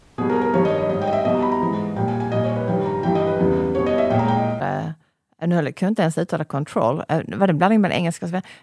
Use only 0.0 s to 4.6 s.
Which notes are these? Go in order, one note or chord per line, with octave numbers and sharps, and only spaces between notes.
B2 G3 G#4
A#4
A#4
G2 D#3 G3 C#5
D#5
D#5
G#2 G3 D#5
G5
D#5
E5
B2 G3 D#5
A#5
B5
A#5
G#2 E3 G#3
A#2 G3 G5
G#5
G#5
A#2 G3 D#5
C#5
B4
G2 D#3 G3 G5
A#5
G2 E3 G3 G5
D#5
B4
E2 C#3 G3
B2 G3 C#5
D#5
E5
A#2 G#3 G5
A#5
G5
D#5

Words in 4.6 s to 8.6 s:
Eh, nu höll- kunde jag inte ens uttala control. Eh, var det en blandning mellan engelska och svenska?